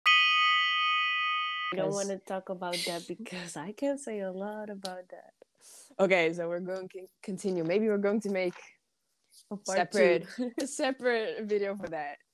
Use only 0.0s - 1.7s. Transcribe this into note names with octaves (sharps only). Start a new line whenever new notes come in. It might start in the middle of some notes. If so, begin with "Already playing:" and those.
D#6 B6 C#7 D#7 F#7 G7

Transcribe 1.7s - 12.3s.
don't want to talk about that because I can say a lot about that. Okay, so we're going to continue. Maybe we're going to make A separate a separate video for that,